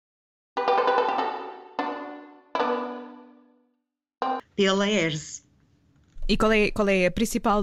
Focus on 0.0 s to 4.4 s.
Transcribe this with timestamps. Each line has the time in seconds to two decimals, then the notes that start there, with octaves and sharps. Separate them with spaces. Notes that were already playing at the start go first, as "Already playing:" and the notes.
0.57 G4 B4
0.68 G4 B4
0.78 A4 C5
0.87 G4 B4
0.98 A4
1.08 G4
1.18 F#4 A4
1.79 D4 F#4
2.55 E4
2.60 B3 D4
4.22 C4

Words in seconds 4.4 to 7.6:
pela ERS. E qual é, qual é a principal